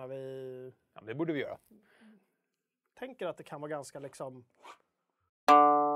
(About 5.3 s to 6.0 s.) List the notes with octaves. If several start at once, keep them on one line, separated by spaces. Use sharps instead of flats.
D3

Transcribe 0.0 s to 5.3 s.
när vi Ja, det borde vi göra. tänker att det kan vara ganska liksom...